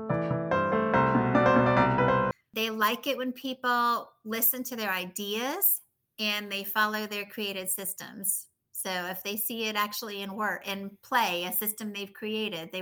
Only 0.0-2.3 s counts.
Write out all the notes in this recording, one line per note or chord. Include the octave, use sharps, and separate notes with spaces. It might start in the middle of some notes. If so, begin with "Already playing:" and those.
Already playing: A3
E3 D5
E3
G2 C5
A3 C5
C2 C5
B2
B2 D5
C5
B2 C5
D5
C2 D5
C2 B4
C5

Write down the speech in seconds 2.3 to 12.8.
They like it when people listen to their ideas and they follow their created systems. So if they see it actually in work and play a system they've created, they